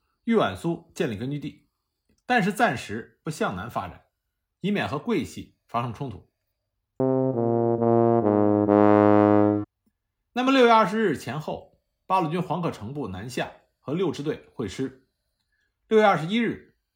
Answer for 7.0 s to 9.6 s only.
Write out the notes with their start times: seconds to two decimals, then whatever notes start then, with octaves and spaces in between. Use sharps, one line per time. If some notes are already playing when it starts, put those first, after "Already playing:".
Already playing: C3
7.33 A#2
7.78 A#2
8.23 G#2
8.67 G#2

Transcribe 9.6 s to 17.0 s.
那么六月二十日前后，八路军黄克诚部南下和六支队会师。六月二十一日。